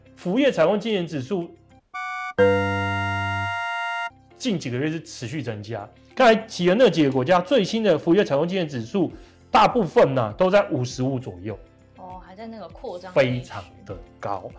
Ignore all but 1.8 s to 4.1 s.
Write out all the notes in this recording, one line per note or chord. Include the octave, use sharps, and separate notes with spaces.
F#5 D6
G2 B4 F5 A#5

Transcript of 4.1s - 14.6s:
近几个月是持续增加。刚才提的那几个国家最新的服务业采购经理指数。大部分呢都在五十五左右，哦，还在那个扩张，非常的高。